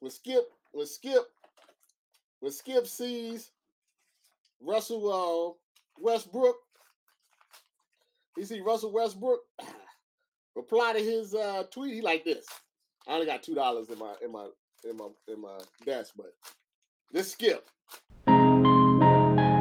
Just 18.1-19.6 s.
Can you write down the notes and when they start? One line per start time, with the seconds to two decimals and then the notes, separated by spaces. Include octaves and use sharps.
18.27 F2 C3 G#3 C4 D#4 A#5
18.65 C6
19.01 F2 C3 G#3 C4 D#4 A#5
19.38 G#5